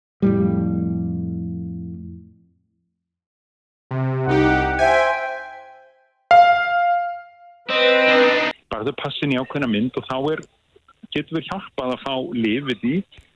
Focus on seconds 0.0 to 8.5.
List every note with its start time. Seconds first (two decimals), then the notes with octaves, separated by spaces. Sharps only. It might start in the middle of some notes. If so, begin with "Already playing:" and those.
0.22 F2 A2 G3
3.91 C3
4.27 C2 D#4 G4 F#5
4.79 C5 E5 G5 G#5
6.31 F5
7.70 C4 B4 D#5
8.09 D4 D#4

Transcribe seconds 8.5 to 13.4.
bara þau passin í ákveðna mynd og þá er, getur við hjálpað að fá lifið í